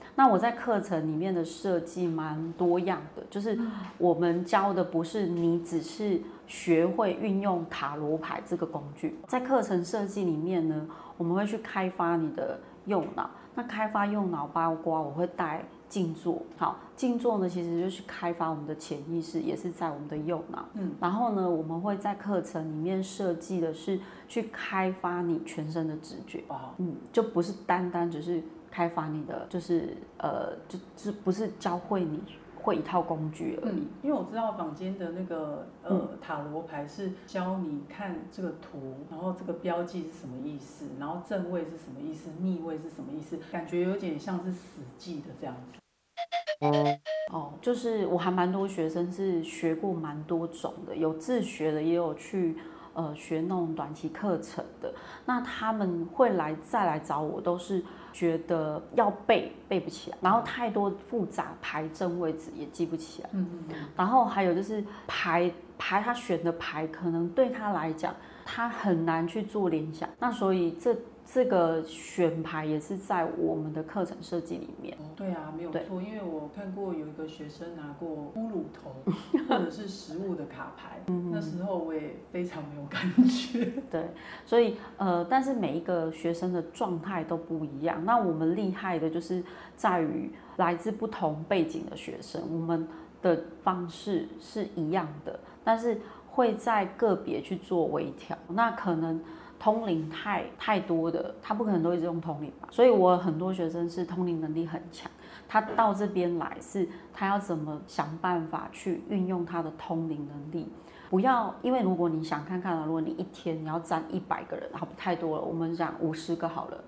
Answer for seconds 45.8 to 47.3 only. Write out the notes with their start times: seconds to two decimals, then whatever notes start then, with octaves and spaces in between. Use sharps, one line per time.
46.18 F5
46.32 F5
46.47 D#5
46.62 D3 G5
46.73 D#5
46.84 F5
47.06 D#5